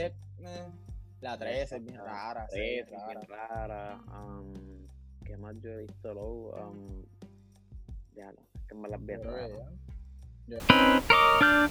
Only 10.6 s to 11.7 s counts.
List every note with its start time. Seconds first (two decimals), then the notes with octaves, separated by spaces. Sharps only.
10.70 C4 C#4 D#4 B4
11.10 A#4 C#5 D#5 D6
11.41 D4 D5 F6 G6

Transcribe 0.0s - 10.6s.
es. Eh, la 13 es bien rara. La 13 es bien rara. Um, ¿Qué más yo he visto luego? Um, ya, es que me las bien raras. Yo